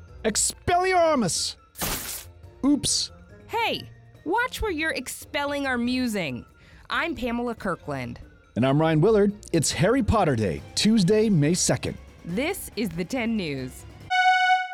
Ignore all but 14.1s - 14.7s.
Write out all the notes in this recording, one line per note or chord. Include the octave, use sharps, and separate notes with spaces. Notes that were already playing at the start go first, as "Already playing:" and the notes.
Already playing: F#5